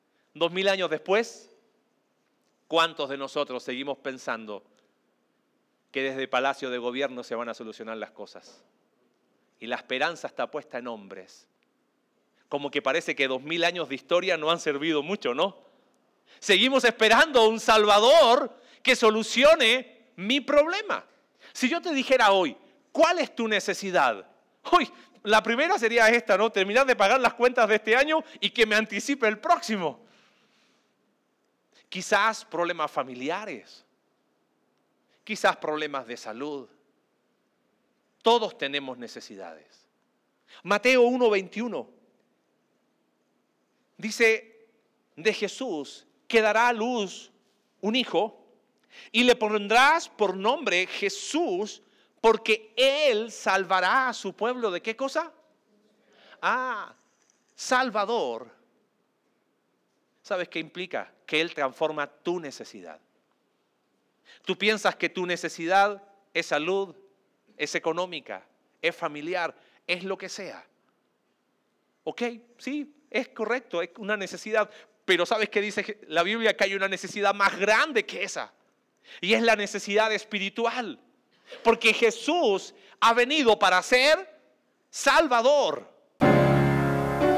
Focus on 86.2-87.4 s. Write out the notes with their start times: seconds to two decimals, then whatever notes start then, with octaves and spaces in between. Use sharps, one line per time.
86.21 C#2 C#3 F3 G#3 D4
87.21 D4 F#4